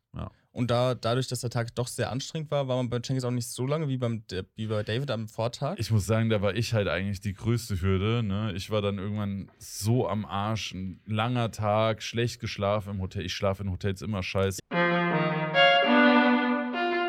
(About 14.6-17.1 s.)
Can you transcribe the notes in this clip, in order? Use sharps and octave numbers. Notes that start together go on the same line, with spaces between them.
F3
D#3
C#5 F5
B3 D4
F4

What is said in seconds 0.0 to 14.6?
Ja. Und da, dadurch, dass der Tag doch sehr anstrengend war, war man bei Cengiz auch nicht so lange wie, beim, wie bei David am Vortag. Ich muss sagen, da war ich halt eigentlich die größte Hürde. Ne? Ich war dann irgendwann so am Arsch. Ein langer Tag, schlecht geschlafen im Hotel. Ich schlafe in Hotels immer scheiße.